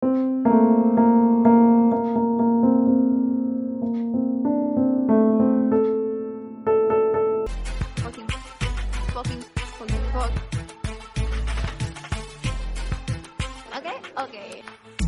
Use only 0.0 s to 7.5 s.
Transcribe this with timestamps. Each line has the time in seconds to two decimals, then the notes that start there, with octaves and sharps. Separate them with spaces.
0.02 C4
0.45 A#3
0.50 A3
0.97 A#3
1.45 A#3
1.92 A#3
2.16 A#3
2.39 A#3
2.63 C4
2.87 C4
3.82 A#3
4.14 C4
4.45 D4
4.77 C4
5.09 A3
5.40 C4
5.72 A4
6.67 A4
6.90 A4
7.14 A4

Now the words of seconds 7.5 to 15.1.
fucking, fucking, fucking, fuck. Okay, okay.